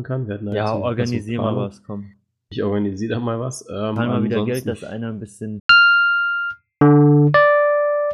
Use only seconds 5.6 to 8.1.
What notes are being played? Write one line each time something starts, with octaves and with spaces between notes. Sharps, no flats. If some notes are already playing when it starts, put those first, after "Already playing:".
F6
D3
D5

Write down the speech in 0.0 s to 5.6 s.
kann. Wir hatten ja, organisier mal was, komm. Ich organisiere da mal was. Ähm, mal wieder Geld, dass einer ein bisschen